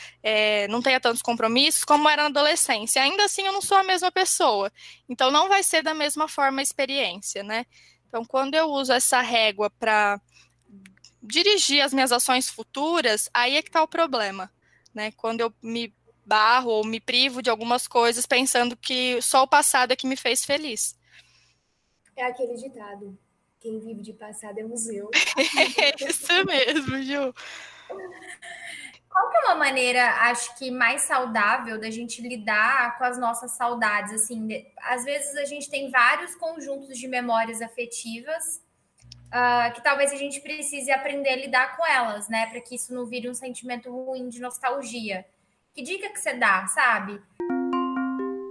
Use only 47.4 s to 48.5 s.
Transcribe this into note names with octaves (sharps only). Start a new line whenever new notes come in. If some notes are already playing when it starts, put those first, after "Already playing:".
Already playing: F4
C4
C4 C6
C4
G4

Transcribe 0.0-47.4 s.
é, não tenha tantos compromissos como era na adolescência. Ainda assim, eu não sou a mesma pessoa. Então, não vai ser da mesma forma a experiência, né? Então, quando eu uso essa régua para dirigir as minhas ações futuras, aí é que está o problema né? Quando eu me barro ou me privo de algumas coisas pensando que só o passado é que me fez feliz. É aquele ditado: quem vive de passado é museu. é isso mesmo, Ju. Qual que é uma maneira, acho que mais saudável da gente lidar com as nossas saudades? Assim, às vezes a gente tem vários conjuntos de memórias afetivas uh, que talvez a gente precise aprender a lidar com elas, né? Para que isso não vire um sentimento ruim de nostalgia. Que dica que você dá, sabe?